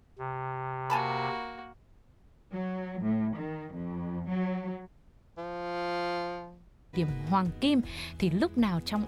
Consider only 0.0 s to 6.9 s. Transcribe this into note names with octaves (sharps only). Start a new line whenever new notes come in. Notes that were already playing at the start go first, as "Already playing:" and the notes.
C3
A#3 F#4 G#5 A5 B5
F#3
A2
D#3
F2
F#3
F3